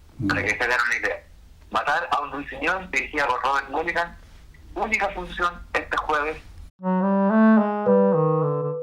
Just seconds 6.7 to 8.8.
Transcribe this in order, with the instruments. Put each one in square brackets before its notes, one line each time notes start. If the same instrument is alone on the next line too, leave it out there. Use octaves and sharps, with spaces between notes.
[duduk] F#3
G3
A3
G#3
[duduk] G3 [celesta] B4
[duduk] D#3
D3
D3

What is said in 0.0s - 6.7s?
para que se hagan una idea. Matar a un ruiseñor, dirigida por Robert Mulligan, única función este jueves